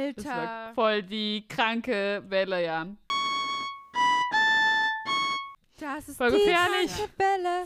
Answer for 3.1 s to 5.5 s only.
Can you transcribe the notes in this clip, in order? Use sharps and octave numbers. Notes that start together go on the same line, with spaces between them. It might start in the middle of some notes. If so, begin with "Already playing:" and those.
Already playing: C#6
B5
A5
C#6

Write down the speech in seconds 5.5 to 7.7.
Das ist Voll die gefährlich. kranke Bälle.